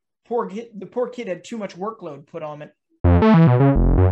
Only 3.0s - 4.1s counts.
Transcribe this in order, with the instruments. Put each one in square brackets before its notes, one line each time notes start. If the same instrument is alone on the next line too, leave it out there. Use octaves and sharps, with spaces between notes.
[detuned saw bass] F2
A3
E3
B2
C#3
F1
F#2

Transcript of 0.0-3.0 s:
poor the poor kid had too much workload put on it,